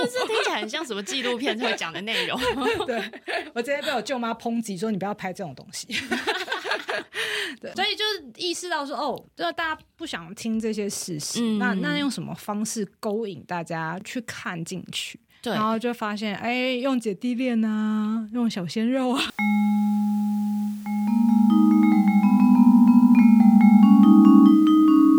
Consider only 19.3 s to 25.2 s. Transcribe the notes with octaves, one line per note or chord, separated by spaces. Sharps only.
G#3
G#3
A#3
G#3
D#4
G#3
G#3
G3
G#3
B3
B3
A#3
B3
A#3
G#3
G3
G#3
C#4
D#4
C#4
D#4
D#4
C#4